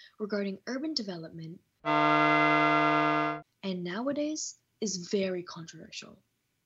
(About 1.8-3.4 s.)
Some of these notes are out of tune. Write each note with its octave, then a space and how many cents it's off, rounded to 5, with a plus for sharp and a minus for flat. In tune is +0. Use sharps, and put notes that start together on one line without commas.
D#3 -45 B4 +0 F5 -30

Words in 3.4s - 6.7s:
and nowadays is very controversial.